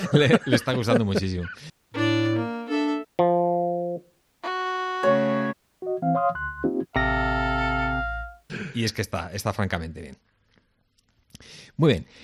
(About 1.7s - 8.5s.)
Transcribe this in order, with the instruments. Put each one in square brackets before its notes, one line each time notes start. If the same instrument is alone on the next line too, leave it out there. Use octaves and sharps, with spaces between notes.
[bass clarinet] A2 [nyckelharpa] D4 D5
[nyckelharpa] A#3
[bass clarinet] D4 [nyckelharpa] A4 E5
[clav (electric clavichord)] F3
[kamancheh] F#4
[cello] C#3 A3 [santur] C#5
[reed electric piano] F#4 D#5
E3 C4 F5
C#5 F5 C6 D#6 F6
D2 C6 F#6
A#3 C4 D#4 F4 G4
[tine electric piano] A1 A#6 [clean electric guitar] C3 [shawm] A4 [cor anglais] F5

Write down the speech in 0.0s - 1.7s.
le, le está gustando muchísimo.